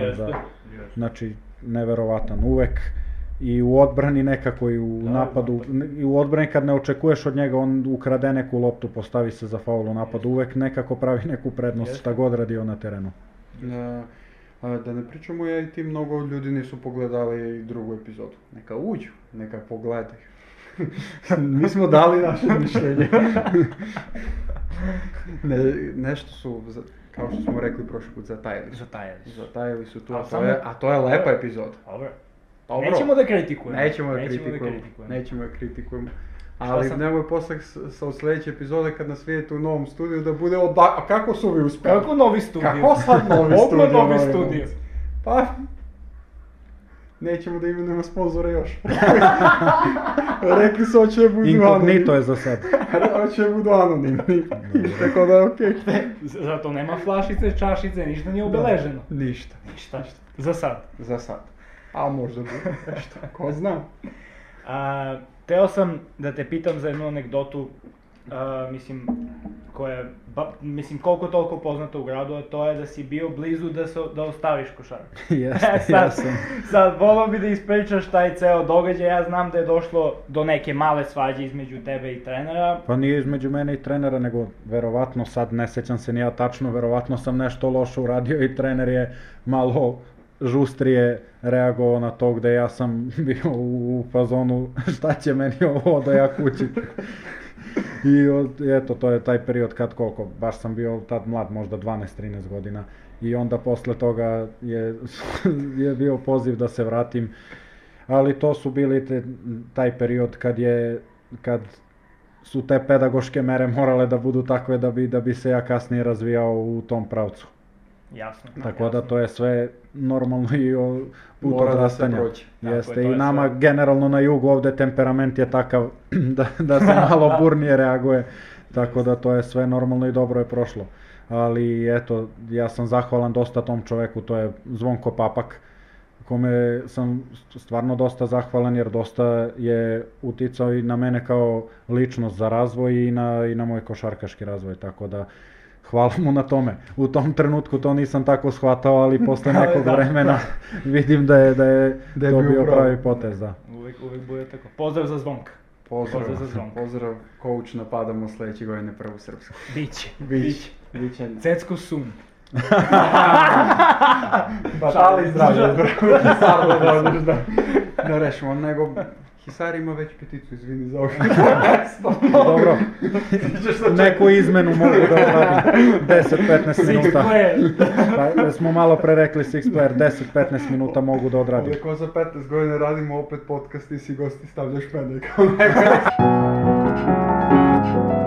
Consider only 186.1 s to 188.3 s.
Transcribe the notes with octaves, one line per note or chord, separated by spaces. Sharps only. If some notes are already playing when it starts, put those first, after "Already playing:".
Already playing: F#5
B2 F#3 B3 G#5
B1
B2 F#3 B3
C#2
C#3 F#3 C#4
C#2 A5
G#5
C#3 F#3 C#4 F#5
G#2 G#5
F#3 B3
E5